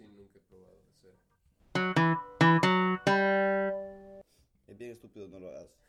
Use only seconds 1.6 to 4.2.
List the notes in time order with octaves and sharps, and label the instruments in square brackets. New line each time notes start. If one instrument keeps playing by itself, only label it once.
[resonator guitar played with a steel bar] F#3
E3
E3
F#3
G3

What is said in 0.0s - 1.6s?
Sí, nunca he probado de hacer.